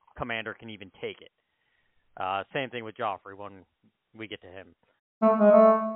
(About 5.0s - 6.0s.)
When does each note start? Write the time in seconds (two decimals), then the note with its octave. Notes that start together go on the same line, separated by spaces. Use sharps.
5.22 A3
5.40 G#3
5.52 A3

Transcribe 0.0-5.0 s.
commander can even take it. Uh, same thing with Joffrey when we get to him.